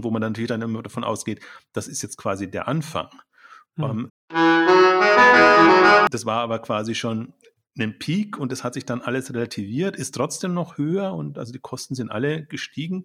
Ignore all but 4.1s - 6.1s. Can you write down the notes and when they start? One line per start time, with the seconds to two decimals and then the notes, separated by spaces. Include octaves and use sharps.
4.33 E3
4.67 F#3
5.01 G#3
5.17 B3
5.34 E3 G#3
5.56 E3
5.68 F#3
5.84 G#3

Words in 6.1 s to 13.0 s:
das war aber quasi schon ein Peak und es hat sich dann alles relativiert, ist trotzdem noch höher und also die Kosten sind alle gestiegen,